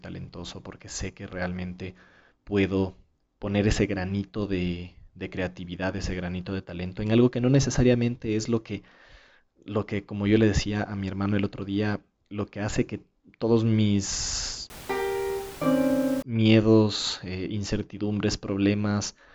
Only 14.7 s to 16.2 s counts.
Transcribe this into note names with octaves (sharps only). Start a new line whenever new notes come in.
G4 A#4
D#3 C4 C#4 D5